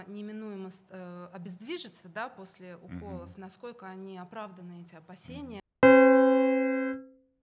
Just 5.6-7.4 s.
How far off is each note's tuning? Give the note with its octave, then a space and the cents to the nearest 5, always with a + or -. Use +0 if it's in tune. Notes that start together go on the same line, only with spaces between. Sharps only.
C4 +45 C5 -35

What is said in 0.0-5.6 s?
неминуемо э, обездвижится да, после уколов, mm-hmm. насколько они оправданы, эти опасения,